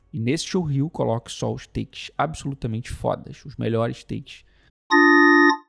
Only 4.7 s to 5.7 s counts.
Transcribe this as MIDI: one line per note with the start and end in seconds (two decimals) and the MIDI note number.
4.91 5.49 62
4.91 5.49 65
4.91 5.49 87
4.91 5.49 93
4.91 5.49 94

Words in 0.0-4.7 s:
E nesse show reel coloque só os takes absolutamente fodas, os melhores takes